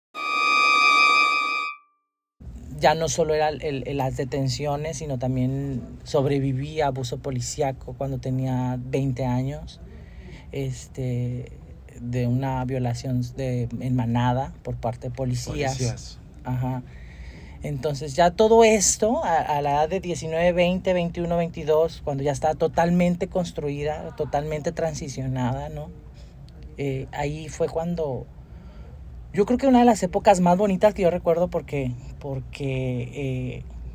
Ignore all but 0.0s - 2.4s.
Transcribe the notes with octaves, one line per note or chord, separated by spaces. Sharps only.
D6 D#6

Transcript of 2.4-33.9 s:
ya no solo era el, el, las detenciones, sino también sobreviví a abuso policíaco cuando tenía 20 años, este, de una violación de, en manada por parte de policías. policías. Ajá. Entonces ya todo esto a, a, la edad de 19, 20, 21, 22, cuando ya está totalmente construida, totalmente transicionada, ¿no? Eh, ahí fue cuando yo creo que una de las épocas más bonitas que yo recuerdo porque, porque eh,